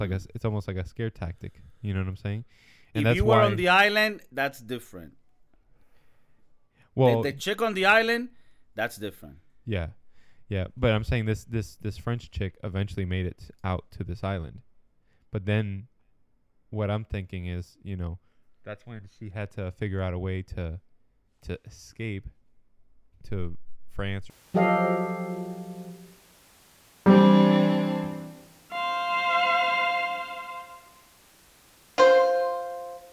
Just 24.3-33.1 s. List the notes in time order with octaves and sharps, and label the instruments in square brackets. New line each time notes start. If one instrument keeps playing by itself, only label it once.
[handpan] F3 F#3 G4 A4 D#5 F5
[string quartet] E3 C4 D4 [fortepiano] G3
[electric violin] C5 F5
[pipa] F4 C5